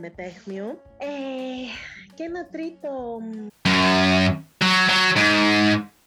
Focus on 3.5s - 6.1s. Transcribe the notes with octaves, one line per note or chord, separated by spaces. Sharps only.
F#2
F#3
F#3
G#2